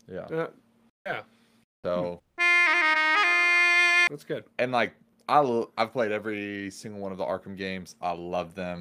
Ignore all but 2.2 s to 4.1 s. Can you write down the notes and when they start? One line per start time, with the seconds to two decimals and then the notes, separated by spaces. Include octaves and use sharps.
2.39 F4
2.67 D#4
2.74 F4
2.82 D#4
2.95 D#4
3.16 G#4
3.24 F4